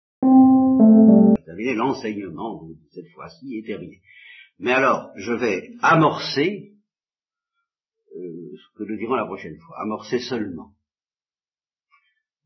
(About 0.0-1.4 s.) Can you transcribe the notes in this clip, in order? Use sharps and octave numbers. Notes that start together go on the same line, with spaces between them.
C4
A3
G3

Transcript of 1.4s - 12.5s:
est terminée, l'enseignement, cette fois-ci, est terminé. Mais alors, je vais amorcer euh, ce que nous dirons la prochaine fois, amorcer seulement.